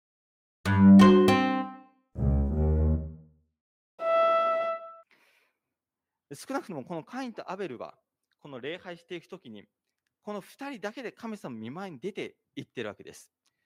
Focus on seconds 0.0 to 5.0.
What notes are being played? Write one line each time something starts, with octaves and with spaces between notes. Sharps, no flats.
G2
F#4 C5
C4
C#2
D#2
E5